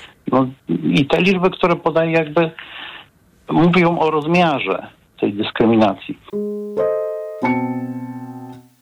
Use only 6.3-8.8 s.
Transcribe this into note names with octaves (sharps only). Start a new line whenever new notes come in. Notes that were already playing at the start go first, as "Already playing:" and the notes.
G#3
A4 C5 D#5
B2 C4 A5 C#7